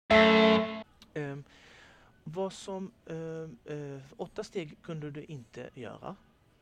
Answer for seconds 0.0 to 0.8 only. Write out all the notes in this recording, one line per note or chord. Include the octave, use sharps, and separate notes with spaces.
F#2 A3 E5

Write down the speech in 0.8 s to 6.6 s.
Um, vad som... ehm, eh, åtta steg kunde du inte göra.